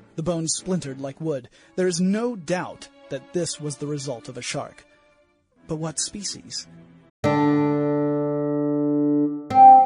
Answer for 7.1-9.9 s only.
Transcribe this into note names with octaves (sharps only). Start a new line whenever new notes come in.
D3 D4
C4